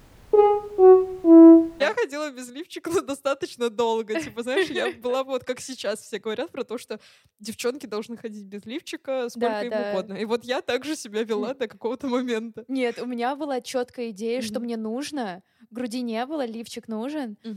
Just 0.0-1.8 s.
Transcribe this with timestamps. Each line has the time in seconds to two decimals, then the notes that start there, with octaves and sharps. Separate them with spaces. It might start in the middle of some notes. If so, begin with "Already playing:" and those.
0.34 G#4
0.79 F#4
1.25 E4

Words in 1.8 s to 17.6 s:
Я ходила без лифчика достаточно долго. Типа, знаешь, я была вот как сейчас все говорят про то, что девчонки должны ходить без лифчика сколько им угодно. И вот я также себя вела до какого-то момента. Нет, у меня была четкая идея, что мне нужно. Груди не было, лифчик нужен.